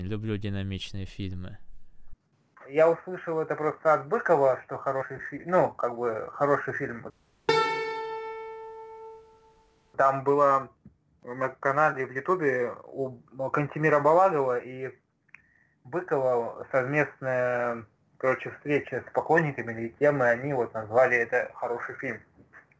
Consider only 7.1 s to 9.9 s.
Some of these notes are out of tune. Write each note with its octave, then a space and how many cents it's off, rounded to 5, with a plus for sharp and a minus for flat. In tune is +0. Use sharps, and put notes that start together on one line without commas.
A4 +20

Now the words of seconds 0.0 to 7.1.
Люблю динамичные фильмы. Я услышал это просто от Быкова, что хороший фильм, ну, как бы хороший фильм.